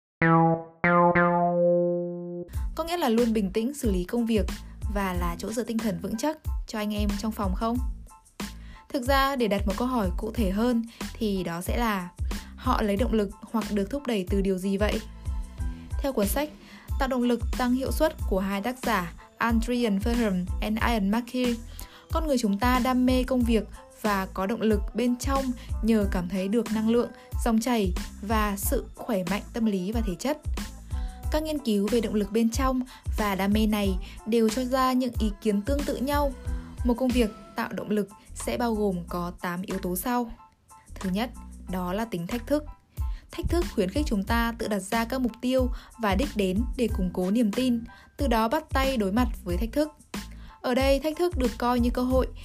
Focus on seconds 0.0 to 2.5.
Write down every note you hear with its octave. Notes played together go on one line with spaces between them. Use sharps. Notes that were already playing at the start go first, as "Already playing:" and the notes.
E3
F3
F3